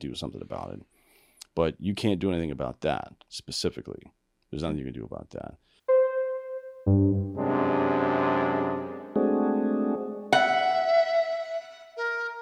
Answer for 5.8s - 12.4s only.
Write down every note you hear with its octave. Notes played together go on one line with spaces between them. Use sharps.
C5
G2
F#2 C3 G#3 D4
G#3 A3 C4 D4 F#4 G#4
E5 F#5
A#4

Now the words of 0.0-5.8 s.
to do something about it. But you can't do anything about that specifically. There's nothing you can do about that.